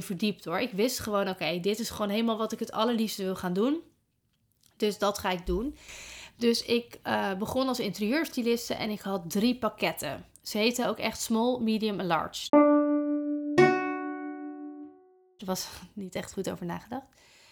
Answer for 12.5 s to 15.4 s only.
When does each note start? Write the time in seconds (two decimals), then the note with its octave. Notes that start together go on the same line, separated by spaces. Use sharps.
12.53 D4
13.58 F#4